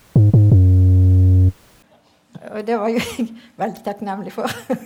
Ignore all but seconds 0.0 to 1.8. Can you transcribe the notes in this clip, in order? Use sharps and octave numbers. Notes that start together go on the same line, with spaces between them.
G#2
G#2
F#2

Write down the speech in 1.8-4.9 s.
Og det var jo jeg veldig takknemlig for